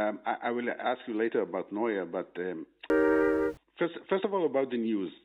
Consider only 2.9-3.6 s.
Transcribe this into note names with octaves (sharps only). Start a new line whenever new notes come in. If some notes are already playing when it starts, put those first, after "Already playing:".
Already playing: D#4 G4 A#4 C#5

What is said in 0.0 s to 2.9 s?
Um, I, I will ask you later about Neuer, but um,